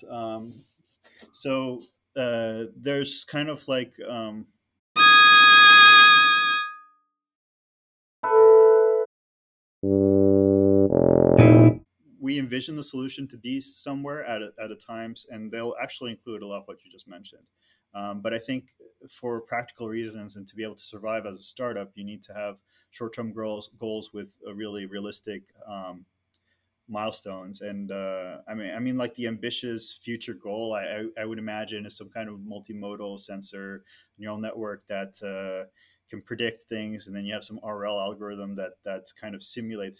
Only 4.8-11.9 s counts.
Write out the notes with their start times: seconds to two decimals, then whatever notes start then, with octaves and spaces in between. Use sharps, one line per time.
4.98 D#6 G#6
8.23 A4 B4 E5
9.84 G2
10.89 F1
11.38 A#2 D#4 E4